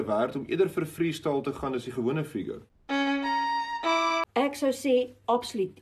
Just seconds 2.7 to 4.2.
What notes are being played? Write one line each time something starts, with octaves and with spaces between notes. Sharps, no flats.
C#4
A#5
E4 D6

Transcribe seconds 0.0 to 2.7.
werd om eerder vir Freestyle te gaan as die gewone Figo?